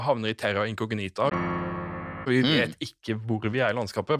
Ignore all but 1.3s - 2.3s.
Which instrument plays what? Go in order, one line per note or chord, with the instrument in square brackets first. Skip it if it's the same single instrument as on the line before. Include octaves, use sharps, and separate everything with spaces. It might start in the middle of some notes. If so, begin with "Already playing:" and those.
[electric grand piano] G#1 F2 F3 C#6